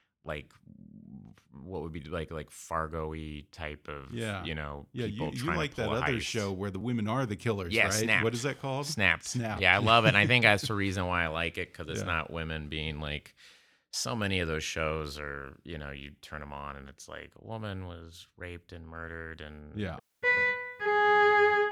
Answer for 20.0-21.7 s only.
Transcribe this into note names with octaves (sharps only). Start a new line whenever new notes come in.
B4
G#4